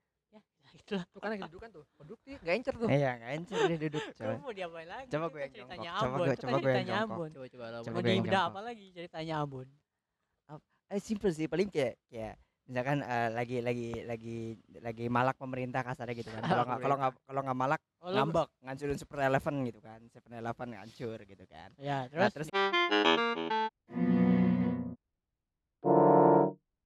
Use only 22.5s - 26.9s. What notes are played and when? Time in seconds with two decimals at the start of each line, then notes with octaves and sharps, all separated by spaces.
22.54 G3
22.73 F4
22.90 G#2
23.04 E2
23.17 A#3
23.35 E2
23.50 A3
23.92 F#2 B2 F3 F#3 A#3 B3
25.85 D3 F3 F#3 E4 F4 A#4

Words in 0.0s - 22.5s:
Ya, gitu lah. tuh kan lagi dudukan tuh duduk sih nggak encer tuh iya nggak encer dia duduk coy Kamu mau diapain lagi? Coba gue kan yang ceritanya jongkok. Coba Ambon. gue- coba kan gue yang. Ambon. coba coba lah Coba Mau gue jongkok. apa lagi ceritanya Ambon? eh simple sih paling kayak kayak misalkan eh, lagi lagi lagi lagi malak pemerintah kasarnya gitu kan kalau nggak kalau nggak kalau nggak malak Oh, ngambek ngancurin super eleven gitu kan super eleven ngancur gitu kan Ya, terus terus nah, terus